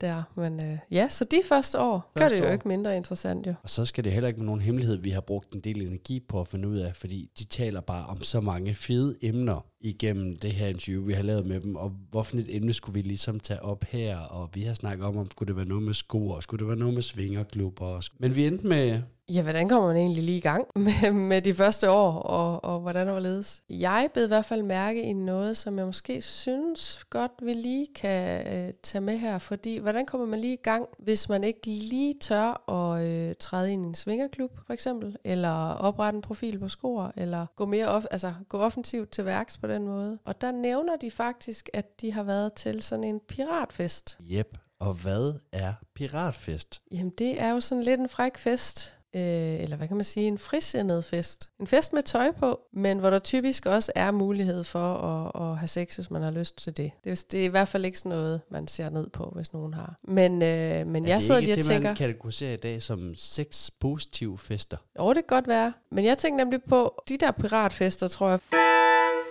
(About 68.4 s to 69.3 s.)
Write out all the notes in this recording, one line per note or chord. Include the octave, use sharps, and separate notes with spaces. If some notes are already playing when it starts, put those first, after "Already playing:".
E4 B4 A5